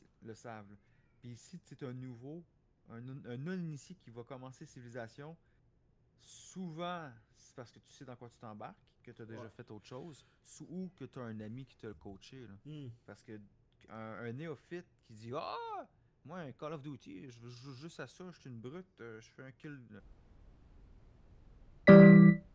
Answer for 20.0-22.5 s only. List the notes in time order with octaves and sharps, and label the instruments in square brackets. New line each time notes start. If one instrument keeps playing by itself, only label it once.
[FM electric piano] E3 G3 D5 B6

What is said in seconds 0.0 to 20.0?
le savent. Puis ici, tu un nouveau, un, non-initié qui va commencer Civilisation, souvent, c'est parce que tu sais dans quoi tu t'embarques, que tu as déjà fait autre chose, ou que tu as un ami qui t'a coaché. Là. Hmm. Parce que un, néophyte qui dit Ah, moi, un Call of Duty, je joue juste à ça, je suis une brute, euh, je fais un kill,